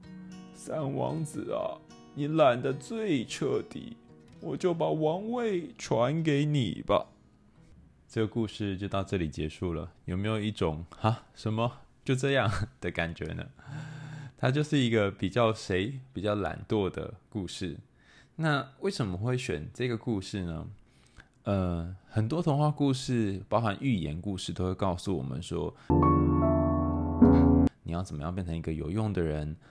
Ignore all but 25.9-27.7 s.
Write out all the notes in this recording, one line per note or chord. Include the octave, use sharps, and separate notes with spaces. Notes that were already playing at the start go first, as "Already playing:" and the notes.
Already playing: E2 D3 F3 A5
C#6
E5
E1 E2 C#3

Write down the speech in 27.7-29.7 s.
你要怎么样变成一个有用的人，